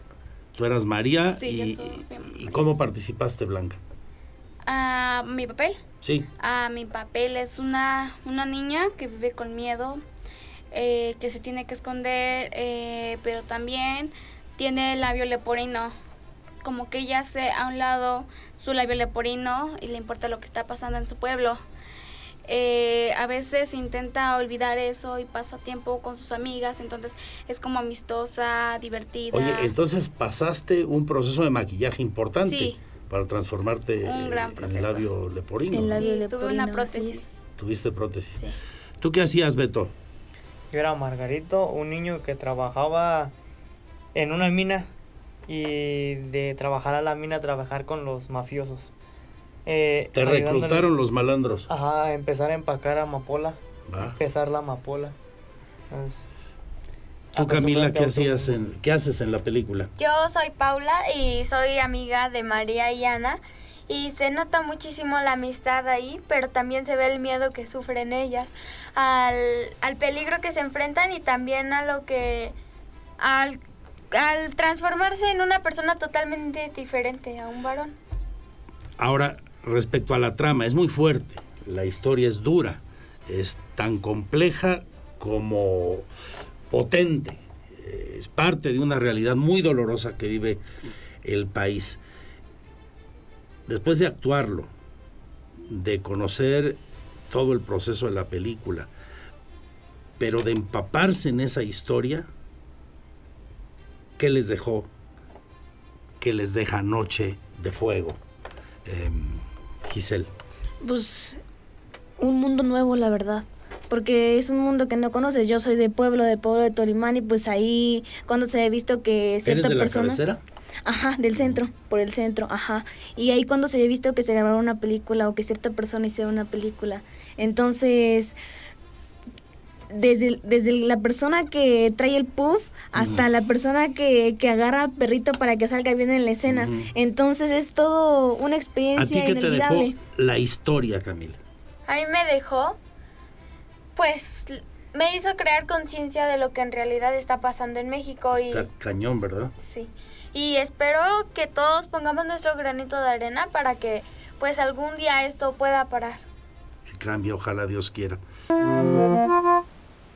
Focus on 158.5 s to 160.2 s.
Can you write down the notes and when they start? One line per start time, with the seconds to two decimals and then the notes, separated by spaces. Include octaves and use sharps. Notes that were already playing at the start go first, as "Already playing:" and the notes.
Already playing: E4
158.60 C3
158.76 F3
158.93 A#3
159.10 A#3
159.26 F4
159.42 F4